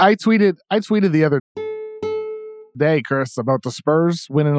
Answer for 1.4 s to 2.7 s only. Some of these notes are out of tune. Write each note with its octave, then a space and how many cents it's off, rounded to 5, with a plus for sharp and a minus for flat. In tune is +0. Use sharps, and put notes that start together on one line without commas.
A4 -25
A4 -25